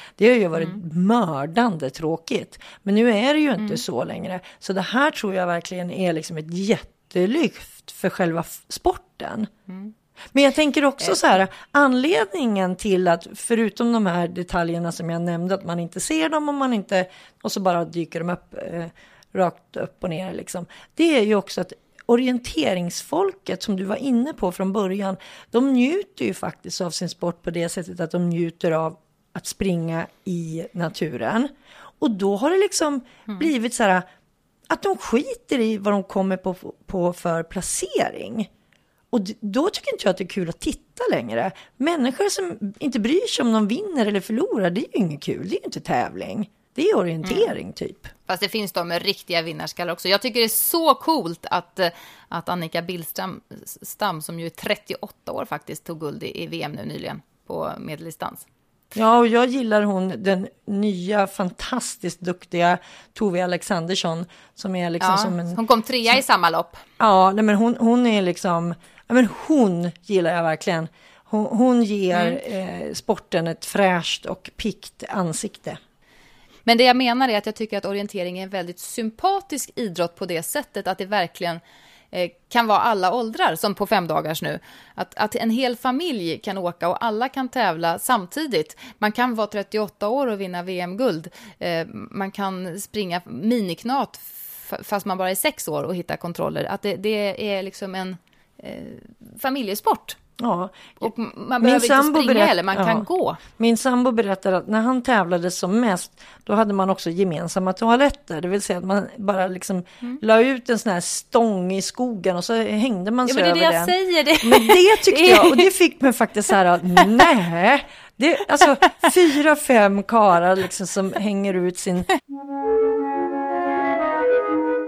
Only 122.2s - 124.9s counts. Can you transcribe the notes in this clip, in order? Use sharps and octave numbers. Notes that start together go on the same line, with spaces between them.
C#4
C#4
A4
C#4
C#4
F4
C#4
F4
C#4
E5
D#4
B4
G#4
D#4
B4